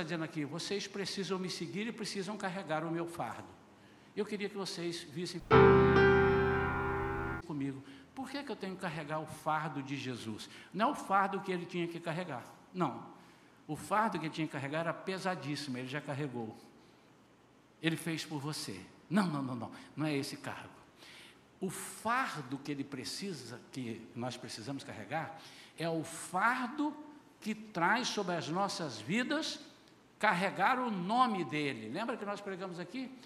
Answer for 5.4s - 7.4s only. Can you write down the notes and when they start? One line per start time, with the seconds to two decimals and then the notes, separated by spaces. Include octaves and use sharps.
5.51 E2 C3 G3 A4
5.96 G4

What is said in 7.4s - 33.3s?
comigo. Por que, que eu tenho que carregar o fardo de Jesus? Não é o fardo que ele tinha que carregar. Não. O fardo que ele tinha que carregar era pesadíssimo, ele já carregou. Ele fez por você. Não, não, não, não. Não é esse cargo. O fardo que ele precisa, que nós precisamos carregar, é o fardo que traz sobre as nossas vidas carregar o nome dele. Lembra que nós pregamos aqui?